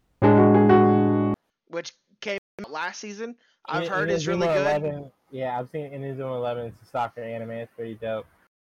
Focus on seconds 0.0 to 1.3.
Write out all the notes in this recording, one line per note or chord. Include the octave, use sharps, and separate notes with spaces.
A2 G#3 D4 G#4
F#4
G#4
F#4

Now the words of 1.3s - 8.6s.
which came out last season. I've In- heard is really Inazuma good. 11, yeah, I've seen Inazuma 11. It's a soccer anime. It's pretty dope.